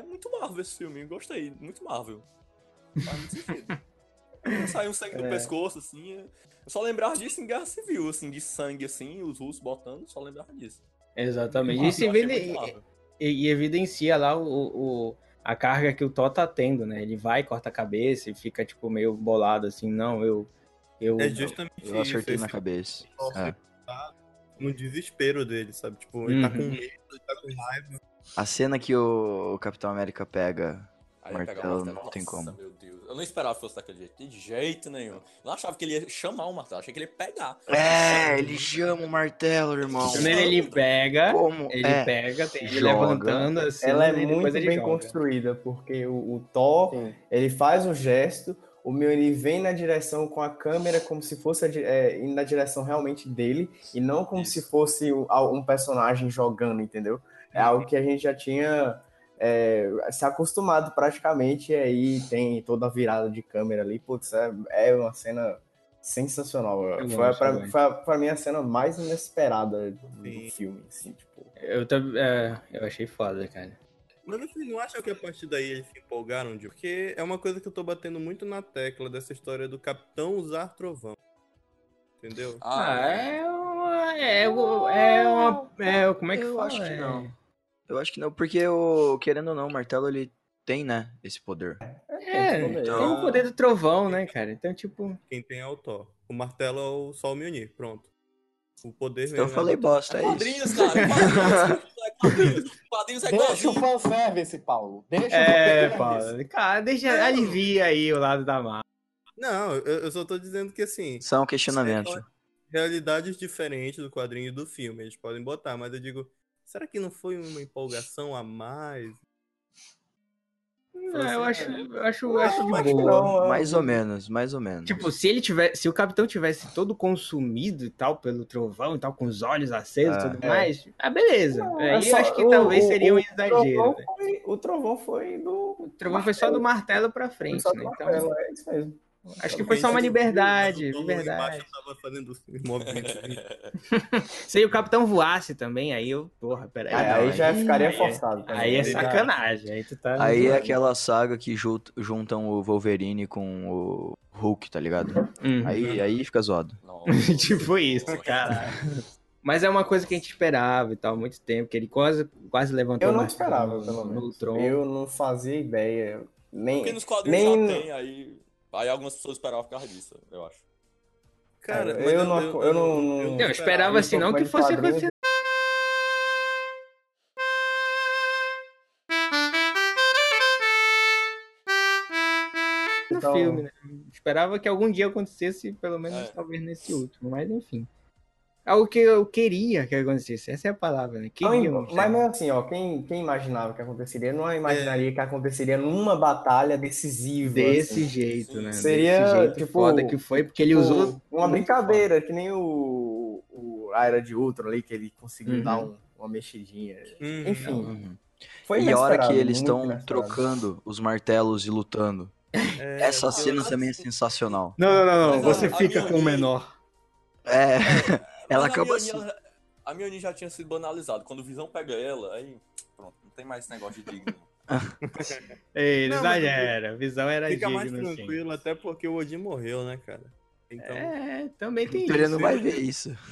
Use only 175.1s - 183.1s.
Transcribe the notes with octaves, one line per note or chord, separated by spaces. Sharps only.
C5
C5
C5
E4
D4
E4
G4
C5
C5
D5
A4
C5
A4
G4
E4
E4
A4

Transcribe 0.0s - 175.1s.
Muito Marvel esse filme, gostei, muito Marvel. Faz muito sentido. Saiu um sangue do É. pescoço, assim. Eu só lembrava disso em Guerra Civil, assim, de sangue, assim, os russos botando, só lembrava disso. Exatamente. Isso eu e, e evidencia lá o, o- a carga que o Thor tá tendo, né? Ele vai, corta a cabeça e fica, tipo, meio bolado, assim, não, eu... eu É justamente Eu acertei isso. na cabeça. É. tá no desespero dele, sabe? Tipo, ele tá com Uhum. medo, ele tá com raiva. A cena que o, o Capitão América pega. Aí Martelo, o martelo, não tem nossa, como. meu Deus. Eu não esperava que fosse daquele jeito, de jeito nenhum. Eu não achava que ele ia chamar o martelo, achei que ele ia pegar. É, ele chama o martelo, irmão. Primeiro ele pega, Como? ele é. pega, tem ele Joga. levantando, assim, Ela é muito bem joga. construída, porque o, o Thor, Sim. ele faz o gesto, o meu ele vem na direção com a câmera como se fosse é, indo na direção realmente dele, e não como Isso. se fosse um, um personagem jogando, entendeu? É algo que a gente já tinha é, se acostumado praticamente, e aí tem toda a virada de câmera ali, putz, é, é uma cena sensacional. Eu foi, gosto pra, foi a- pra mim a cena mais inesperada do Sim. filme, assim, tipo. Eu, é, eu achei foda, cara. Mas vocês não acham que a partir daí eles se empolgaram, de Porque é uma coisa que eu tô batendo muito na tecla dessa história do Capitão usar trovão. Entendeu? Ah, é uma... É, uma- é uma... É, como é que Eu fala? acho que É- não. Eu acho que não, porque o, querendo ou não, o martelo ele tem, né, esse poder. É, Então- tem o poder do trovão, né, cara? Então, tipo... Quem tem é o Thor. O martelo é o Sol Mjolnir, pronto. O poder mesmo. Eu é falei bosta, é isso. Quadrinhos, cara, quadrinhos, quadrinhos, quadrinhos é Deixa o fanservice, Paulo. Deixa É. Paulo, cara, deixa, alivia aí o lado da massa. Não, eu, eu só tô dizendo que assim, São questionamentos. realidades diferentes do quadrinho e do filme, eles podem botar, mas eu digo, será que não foi uma empolgação a mais? É, eu acho, eu acho, eu Não, acho de boa. não, Mais ou menos, mais ou menos. Tipo, se ele tivesse, se o capitão tivesse todo consumido e tal pelo trovão e tal, com os olhos acesos e Ah, tudo é. mais, ah, beleza. Não, Aí é eu só- acho que o- talvez o- seria um o exagero. trovão né? foi- o trovão foi do. O trovão foi só do martelo pra frente, só né? Então, martelo, é isso mesmo. Acho que foi só uma liberdade, liberdade. embaixo tava fazendo os movimentos. Se o capitão voasse também, aí eu, porra, peraí. Aí, não, aí já ficaria aí é- forçado. também. Aí é Verdade. sacanagem. Aí tu tá. Aí é aquela saga que jun- juntam o Wolverine com o Hulk, tá ligado? Uhum. Aí, aí fica zoado. Nossa, tipo isso, nossa. cara. Mas é uma coisa que a gente esperava e tal, há muito tempo, que ele quase, quase levantou Eu não esperava, no- pelo no menos. tronco. Eu não fazia ideia. Nem, Porque nos quadrinhos nem, já tem, aí. Aí algumas pessoas esperavam por causa disso, eu acho. Cara, Eu mas não- eu não- Não, eu esperava eu assim, não que fosse acontecer